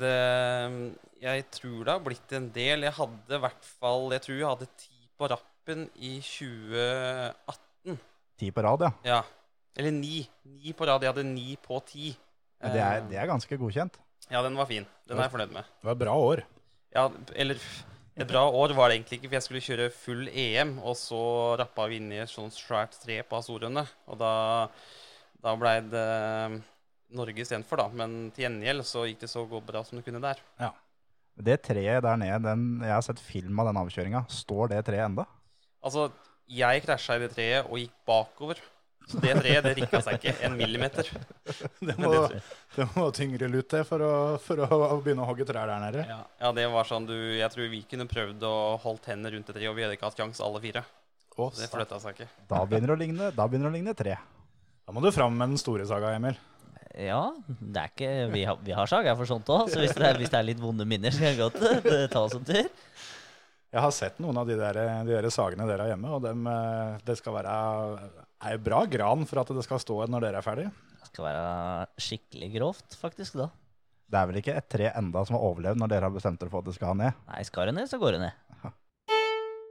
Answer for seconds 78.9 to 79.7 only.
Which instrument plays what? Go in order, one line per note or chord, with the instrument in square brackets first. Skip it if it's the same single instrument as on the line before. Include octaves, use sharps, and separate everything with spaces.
[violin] A4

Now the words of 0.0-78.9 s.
Det, jeg tror det har blitt en del. Jeg hadde i hvert fall Jeg tror jeg hadde ti på rappen i 2018. Ti på rad, ja. Ja. Eller ni. Ni på rad. Jeg hadde ni på ti. Det, er, Eh, det er ganske godkjent. Ja, den var fin. Den er jeg fornøyd med. Det var et bra år. Ja, eller et bra år var det egentlig ikke, for jeg skulle kjøre full EM, og så rappa vi i et sånt svært tre på Azorene. Og da, da blei det Norge istedenfor, da. Men til gjengjeld så gikk det så godt bra som det kunne der. Ja. Det treet der nede, den, jeg har sett film av den avkjøringa. Står det treet enda? Altså, jeg krasja i det treet og gikk bakover. Så det treet det rikka seg ikke en millimeter. Det må, det må tyngre lut til for, for å begynne å hogge trær der nede. Ja, ja det var sånn du Jeg tror vi kunne prøvd å holde hendene rundt det treet, og vi hadde ikke hatt kjangs alle fire. Å, Det flytta seg ikke. Da begynner det å ligne, da begynner det å ligne tre. Da må du fram med den store saga, Emil. Ja, det er ikke Vi har, vi har saga for sånt òg, så hvis det, er, hvis det er litt vonde minner, så kan det godt eh, ta oss en tur. Jeg har sett noen av de der, de der sagene dere har hjemme, og dem, eh, det skal være ei bra gran for at det skal stå når dere er ferdig. Det skal være skikkelig grovt, faktisk, da. Det er vel ikke et tre enda som har overlevd når dere har bestemt dere for at det skal ned? Nei, skal det ned, så går det ned.